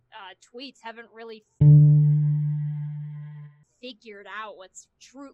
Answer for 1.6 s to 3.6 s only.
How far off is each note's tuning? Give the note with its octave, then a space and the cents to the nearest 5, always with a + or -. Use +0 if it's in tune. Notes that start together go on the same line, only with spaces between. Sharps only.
D3 +20